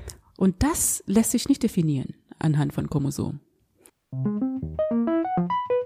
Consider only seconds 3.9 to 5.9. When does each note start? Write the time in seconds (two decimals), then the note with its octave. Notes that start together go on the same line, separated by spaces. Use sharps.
4.13 C3
4.25 G#3
4.42 C4
4.63 D#2
4.79 D#5
4.91 A#3
5.07 E4
5.25 F#5
5.37 F3
5.50 B5
5.70 B4